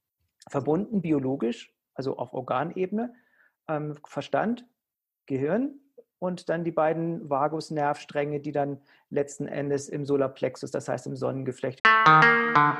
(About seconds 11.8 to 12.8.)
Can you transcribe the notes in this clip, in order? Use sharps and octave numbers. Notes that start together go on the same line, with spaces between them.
A3
D#3
A#3
D3